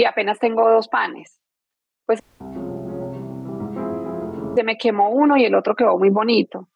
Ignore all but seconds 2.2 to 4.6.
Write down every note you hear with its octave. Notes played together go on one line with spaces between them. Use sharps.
C2
C3 F3 G#3 C#4
C2
C3 F3 G#3 C#4
C3
E3 G3
C3
E3 G3
G#2
F3 C4 E4 G#4
G#2
F3 C4 E4 G#4
F1
C#3 E3 G#3